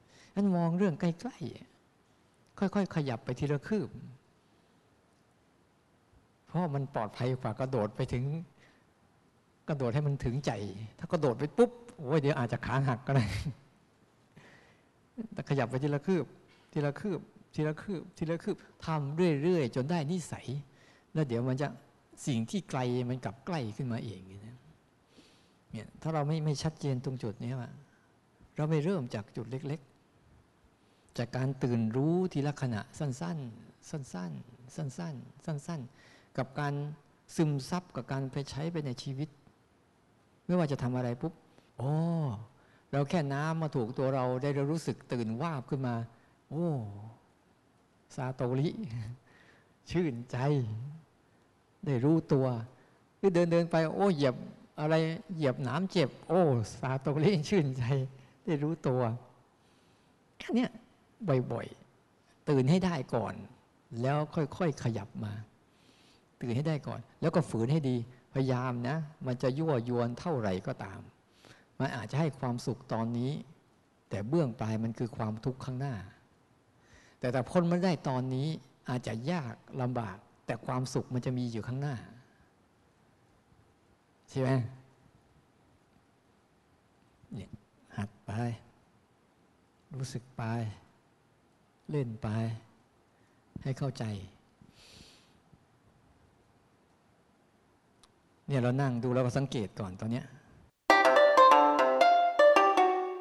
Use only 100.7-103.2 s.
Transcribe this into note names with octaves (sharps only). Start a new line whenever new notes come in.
G4
C3
D5
C5
D3
C3
F5
D5
G4
F#4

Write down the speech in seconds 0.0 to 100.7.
นั่นมองเรื่องใกล้ๆค่อยๆขยับไปทีละคืบเพราะมันปลอดภัยกว่ากระโดดไปถึงกระโดดให้มันถึงใจถ้ากระโดดไปปุ๊บ โอ้ยเดี๋ยวอาจจะขาหักก็ได้แต่ขยับไปทีละคืบทีละคืบทีละคืบ ทีละคืบทำเรื่อย ๆ จนได้นิสัยแล้วเดี๋ยวมันจะสิ่งที่ไกลมันกลับใกล้ขึ้นมาเองเนี่ยถ้าเราไม่ไม่ชัดเจนตรงจุดนี้ว่าเราไม่เริ่มจากจุดเล็กๆ จากการตื่นรู้ทีละขณะสั้น ๆ สั้น ๆ สั้น ๆ สั้น ๆ กับการซึมซับกับการไปใช้ไปในชีวิตไม่ว่าจะทำอะไรปุ๊บโอ้เราแค่น้ำมาถูกตัวเราได้เรารู้สึกตื่นวาบขึ้นมาโอ้ซาโตริชื่นใจได้รู้ตัวคือเดินเดินไป โอ้เหยียบอะไรเหยียบหนามเจ็บ โอ้ซาโตริชื่นใจได้รู้ตัวแค่นี้บ่อยๆ ตื่นให้ได้ก่อนแล้วค่อยๆขยับมาตื่นให้ได้ก่อน แล้วก็ฝืนให้ดีพยายามนะ มันจะยั่วยวนเท่าไหร่ก็ตามมันอาจจะให้ความสุขตอนนี้แต่เบื้องปลายมันคือความทุกข์ข้างหน้าแต่แต่พ้นมันได้ตอนนี้อาจจะยากลำบาก แต่ความสุขมันจะมีอยู่ข้างหน้าใช่ไหมเนี่ยหัดไปรู้สึกไปเล่นไปให้เข้าใจเนี่ยเรานั่งดูแล้วก็สังเกตก่อนตอนเนี้ย